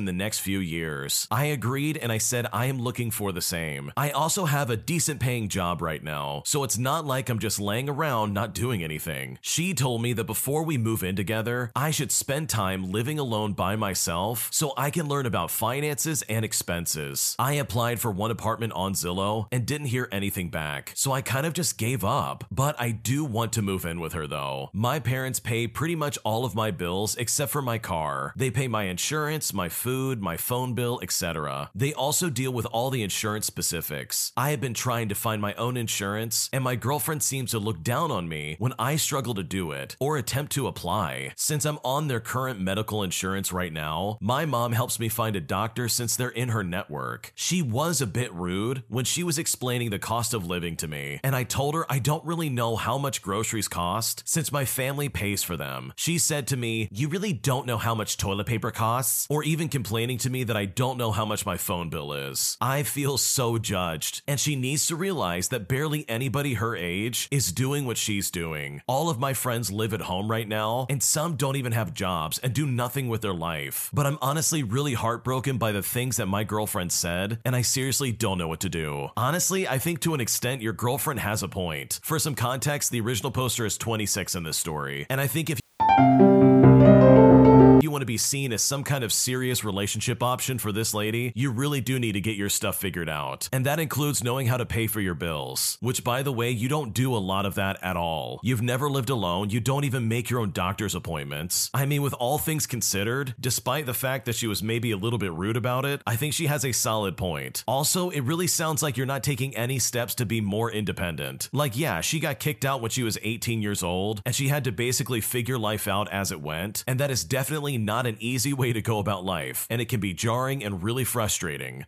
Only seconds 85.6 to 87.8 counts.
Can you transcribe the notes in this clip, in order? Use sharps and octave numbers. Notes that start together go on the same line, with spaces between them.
A5
G5
C3 F5
G3
C3
C2
D5
G3 D#5
C5
C3
A4
C2
A4
C3
G4